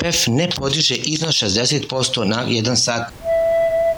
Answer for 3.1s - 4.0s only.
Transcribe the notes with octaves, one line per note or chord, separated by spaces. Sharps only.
E5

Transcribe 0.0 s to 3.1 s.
PEF ne podiže iznad 60% na jedan sat